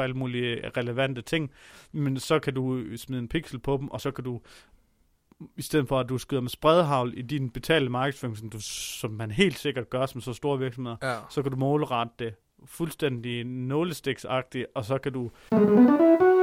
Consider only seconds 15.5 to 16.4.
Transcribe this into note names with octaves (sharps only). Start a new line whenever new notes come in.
A3
G#3
G#3
B3
D4
E4
F#4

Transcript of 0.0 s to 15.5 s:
alle mulige relevante ting, men så kan du smide en pixel på dem, og så kan du i stedet for at du skyder med spredhavl i din betalte markedsføring, som, du, som man helt sikkert gør som så store virksomheder, ja. så kan du målrette det fuldstændig nålestiksagtigt, og så kan du